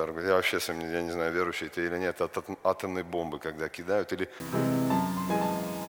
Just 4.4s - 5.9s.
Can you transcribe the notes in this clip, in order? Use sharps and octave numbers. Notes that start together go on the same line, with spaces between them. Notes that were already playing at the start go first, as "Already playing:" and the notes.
Already playing: E2 C3
C3 E3 G#3
F#2 A5
C6
E3 G#3 G#5
A5